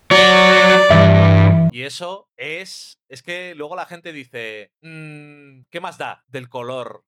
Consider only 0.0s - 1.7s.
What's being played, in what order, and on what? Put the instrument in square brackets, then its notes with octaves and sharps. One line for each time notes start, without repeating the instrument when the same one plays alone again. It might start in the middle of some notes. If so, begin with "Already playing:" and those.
[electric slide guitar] F#3 F#4 [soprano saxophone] D5
[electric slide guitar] G2 [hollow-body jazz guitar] E3 E5